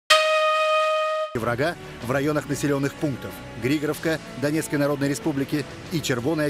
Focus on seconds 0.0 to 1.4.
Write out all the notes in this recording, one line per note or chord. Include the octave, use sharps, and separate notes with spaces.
D#5